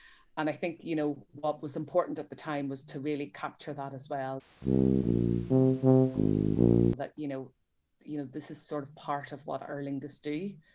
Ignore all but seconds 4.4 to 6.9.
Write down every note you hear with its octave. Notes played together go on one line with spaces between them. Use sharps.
C2
A#1
C3
C3
G#1
A#1